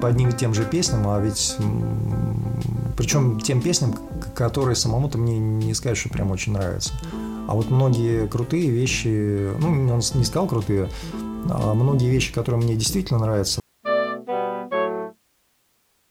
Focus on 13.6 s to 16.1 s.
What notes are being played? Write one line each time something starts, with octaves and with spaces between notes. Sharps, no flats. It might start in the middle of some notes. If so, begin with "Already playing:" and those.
B2 A3 D5
B2 G3 B3
A2 F#3 A3 C#5